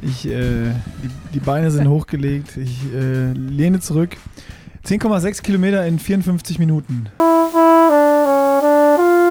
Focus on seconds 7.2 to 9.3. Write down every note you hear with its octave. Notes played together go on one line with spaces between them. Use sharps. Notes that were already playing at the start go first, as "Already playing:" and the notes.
Already playing: E4
E4
D4
C#4
D4
F4